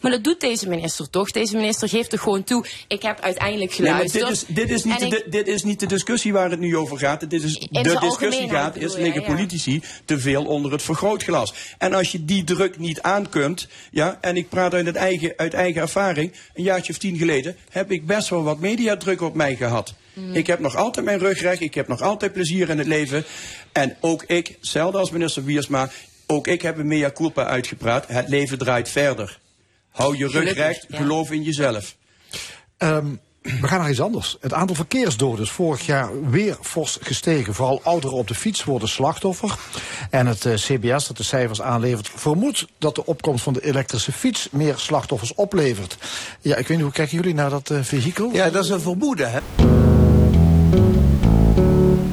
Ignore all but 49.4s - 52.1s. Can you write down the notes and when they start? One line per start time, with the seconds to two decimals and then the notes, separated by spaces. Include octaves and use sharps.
49.59 D#2 G#2 B2
50.34 E2
50.73 G#2 F#3
50.94 C#2
51.23 A1
51.56 D2 F#3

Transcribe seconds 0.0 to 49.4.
Maar dat doet deze minister toch? Deze minister geeft er gewoon toe, ik heb uiteindelijk Nee, geluisterd. dit, is, dit, is niet de, ik- dit is niet de discussie waar het nu over gaat. Dit is de discussie gaat, is liggen ja. politici te veel onder het vergrootglas. En als je die druk niet aankunt, ja, en ik praat uit, het eigen, uit eigen ervaring, een jaartje of tien geleden heb ik best wel wat mediadruk op mij gehad. Mm. Ik heb nog altijd mijn rug recht, ik heb nog altijd plezier in het leven. En ook ik, hetzelfde als minister Wiersma, ook ik heb een mea culpa uitgepraat. Het leven draait verder. Hou je rug Gelukkig, recht, ja. geloof in jezelf. Ehm, we gaan naar iets anders. Het aantal verkeersdoden is vorig jaar weer fors gestegen. Vooral ouderen op de fiets worden slachtoffer. En het eh, CBS, dat de cijfers aanlevert, vermoedt dat de opkomst van de elektrische fiets meer slachtoffers oplevert. Ja, ik weet niet, hoe kijken jullie naar dat eh, vehikel? Ja, dat is een vermoeden, hè?